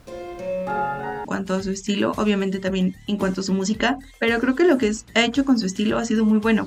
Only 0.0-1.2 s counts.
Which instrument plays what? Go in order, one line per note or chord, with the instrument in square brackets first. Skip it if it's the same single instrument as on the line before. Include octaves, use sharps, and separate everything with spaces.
[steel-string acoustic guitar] F4 C5
F#3
[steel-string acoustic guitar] D2 C#3 [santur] G#4 F5 A5
[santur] F#5 A#5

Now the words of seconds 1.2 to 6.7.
cuanto a su estilo, obviamente también en cuanto a su música, pero creo que lo que ha hecho con su estilo ha sido muy bueno.